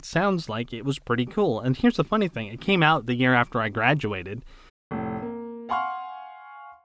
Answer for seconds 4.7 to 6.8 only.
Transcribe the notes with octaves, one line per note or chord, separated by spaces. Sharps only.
F1 A2
A#3
F5 F#5 G#5 C6 C#6 F6